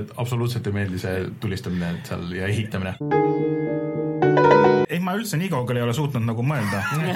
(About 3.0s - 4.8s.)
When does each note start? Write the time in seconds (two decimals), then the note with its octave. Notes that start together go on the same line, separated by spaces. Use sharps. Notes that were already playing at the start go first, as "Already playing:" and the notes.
Already playing: D3
3.11 D#3 G#4
3.39 D#3
3.67 D4
3.95 D#3
4.22 D3 F#4
4.37 B4
4.44 A#4
4.51 G#3 B4
4.64 F#4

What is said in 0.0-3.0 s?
absoluutselt ei meeldi see tulistamine seal ja ehitamine.